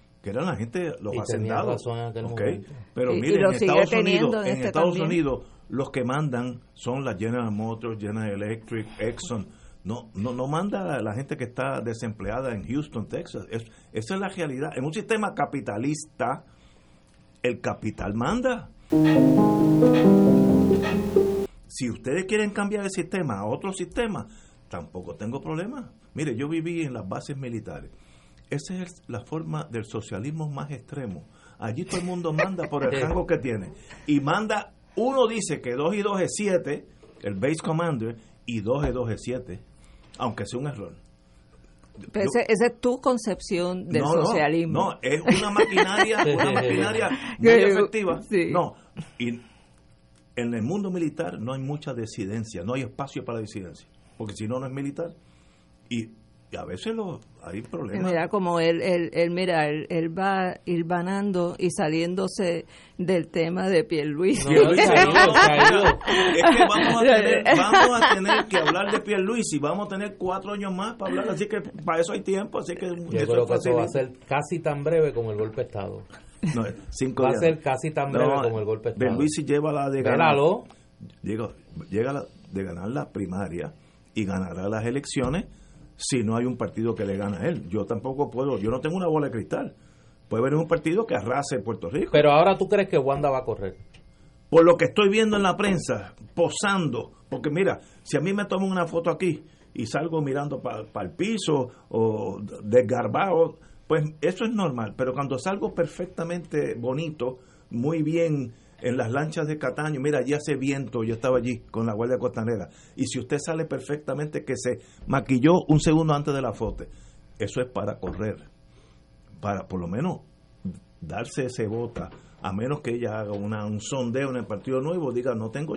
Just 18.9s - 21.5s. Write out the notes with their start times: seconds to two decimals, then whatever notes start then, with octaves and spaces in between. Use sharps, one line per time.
18.92 D#3
19.16 C3
19.37 G#3
19.60 D#3
19.82 B3
20.04 G3
20.27 C3
20.49 F2
20.70 G4
20.93 G#3
21.16 G4